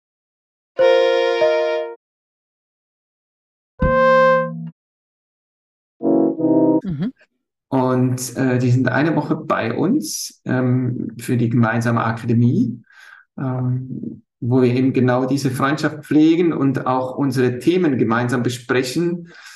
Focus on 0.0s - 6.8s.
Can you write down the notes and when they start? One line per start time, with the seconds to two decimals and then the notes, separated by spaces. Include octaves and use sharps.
0.79 F4 A#4 C5
1.41 D#5
3.82 E3 A#3 C5
6.03 C#3 E3 F#3 A#3 C#4 E4
6.39 C3 E3 D#4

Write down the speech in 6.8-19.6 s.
Mhm. Und äh, die sind eine Woche bei uns ähm, für die gemeinsame Akademie ähm, wo wir eben genau diese Freundschaft pflegen und auch unsere Themen gemeinsam besprechen.